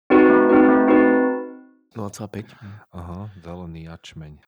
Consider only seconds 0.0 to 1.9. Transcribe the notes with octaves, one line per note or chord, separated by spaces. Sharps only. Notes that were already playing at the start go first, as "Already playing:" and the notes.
C4 D#4 F#4 B4
A3
C4 D#4 F#4 B4
A3
C4 D#4 F#4 B4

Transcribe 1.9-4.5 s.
0,5? Aha, zelený jačmeň.